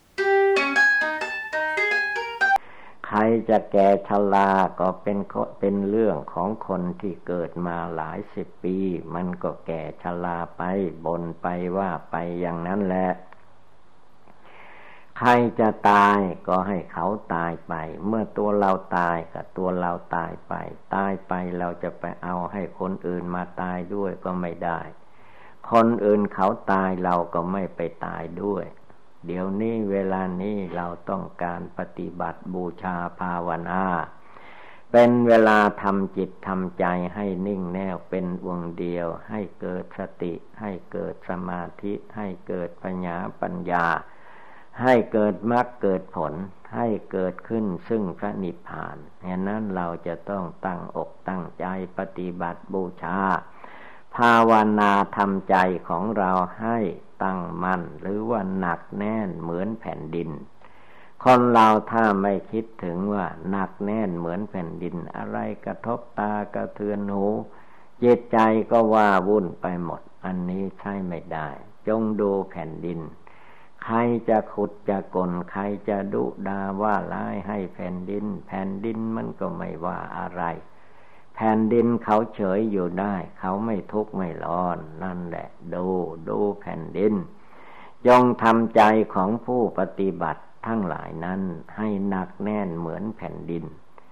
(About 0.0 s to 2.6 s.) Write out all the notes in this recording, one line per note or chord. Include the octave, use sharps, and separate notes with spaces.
G4
C#4
G#5
D#4
A5
D#4
G#4
G#5
A#4
G5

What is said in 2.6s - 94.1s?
ใครจะแก่ชราก็เป็นเป็นเรื่องของคนที่เกิดมาหลายสิบปีมันก็แก่ชราไปบนไปว่าไปอย่างนั้นแหละใครจะตายก็ให้เขาตายไปเมื่อตัวเราตายกับตัวเราตายไปตายไปเราจะไปเอาให้คนอื่นมาตายด้วยก็ไม่ได้คนอื่นเขาตายเราก็ไม่ไปตายด้วยเดี๋ยวนี้เวลานี้เราต้องการปฏิบัติบูชาภาวนาเป็นเวลาทำจิตทำใจให้นิ่งแน่วเป็นวงเดียว ให้เกิดสติ ให้เกิดสมาธิ ให้เกิดปัญญาปัญญาให้เกิดมรรคเกิดผลให้เกิดขึ้นซึ่งพระนิพพานเหตุนั้นเราจะต้องตั้งอกตั้งใจปฏิบัติบูชาภาวนาทำใจของเราให้ตั้งมั่น หรือว่าหนักแน่นเหมือนแผ่นดินคนเราถ้าไม่คิดถึงว่าหนักแน่นเหมือนแผ่นดิน อะไรกระทบตากระเทือนหูจิตใจก็ว่าวุ่นไปหมด อันนี้ใช่ไม่ได้จงดูแผ่นดินใครจะขุดจะกลใครจะดุดาว่าร้ายให้แผ่นดิน แผ่นดินมันก็ไม่ว่าอะไรแผ่นดินเขาเฉยอยู่ได้ เขาไม่ทุกข์ไม่ร้อน นั่นแหละ ดูดูแผ่นดินจงทำใจของผู้ปฏิบัติทั้งหลายนั้นให้หนักแน่นเหมือนแผ่นดิน